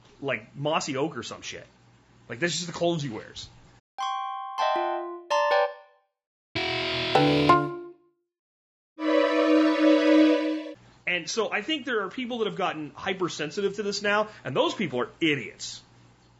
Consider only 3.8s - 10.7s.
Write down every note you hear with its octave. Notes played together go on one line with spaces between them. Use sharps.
G5 C6 C#6
D#5 E5 F#5 G5 A5 C6
F4
D5 A5 A#5 C6 A6
B4 C#5 D5 G5 G#5
E4 F#4
D3 A4 B4 G5
F4
D#4 B4 C#5 D5 E5 B5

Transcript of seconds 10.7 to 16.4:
And so I think there are people that have gotten hypersensitive to this now, and those people are idiots.